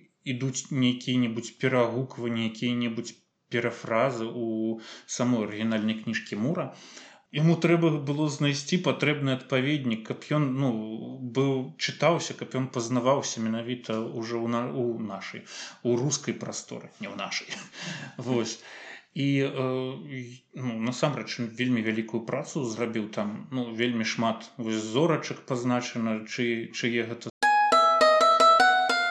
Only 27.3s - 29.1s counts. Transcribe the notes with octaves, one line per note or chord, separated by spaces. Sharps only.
G#5
E5
D#5
E5
E5
F#5
F5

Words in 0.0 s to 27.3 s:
ідуць нейкія-небудзь перагукванні якія-небудзь перафразы у самой арыгінальнай кніжкі мура яму трэба было знайсці патрэбны адпаведнік каб ён ну быў чытаўся каб ён пазнаваўся менавіта ўжо ў на у нашай у рускай прасторы не ў нашай. Восьось і ну, насамрэч вельмі вялікую працу зрабіў там ну вельмі шмат зорачак пазначана чы чые гэта